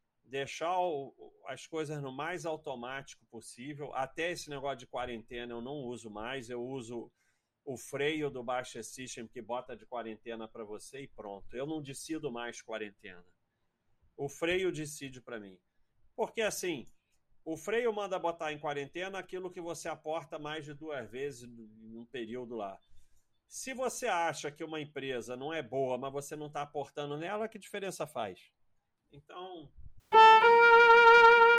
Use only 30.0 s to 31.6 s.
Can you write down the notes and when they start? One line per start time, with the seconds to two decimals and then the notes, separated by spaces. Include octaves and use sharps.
30.14 A4
30.46 A#4